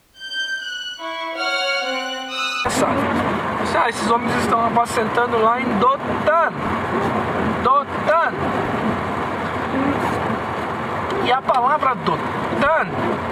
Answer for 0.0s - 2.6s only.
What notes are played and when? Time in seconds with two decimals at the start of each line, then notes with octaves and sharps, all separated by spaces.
0.17 G6
0.63 F#6
0.99 E4 C#6
1.36 C#5 F#5 F6
1.83 C4 F#6
2.29 D#6 E6 F#6